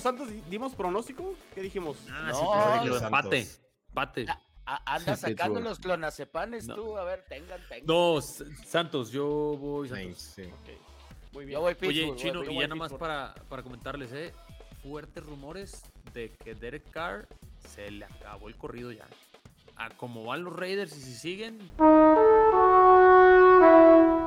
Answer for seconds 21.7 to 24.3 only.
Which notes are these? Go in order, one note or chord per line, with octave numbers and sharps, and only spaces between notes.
D#4
A4
F#4
E4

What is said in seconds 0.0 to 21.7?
Santos di- dimos pronóstico. ¿Qué dijimos? Ah, No, sí, empate. Empate. A- anda sacando los clonacepanes No. tú, a ver, tengan, tengan. No, Santos, yo voy Santos. Sí, sí. Muy bien. Yo voy Oye, Pittsburgh, Chino, voy- y ya nada más para, para comentarles, ¿eh? Fuertes rumores de que Derek Carr se le acabó el corrido ya. A como van los Raiders y si siguen,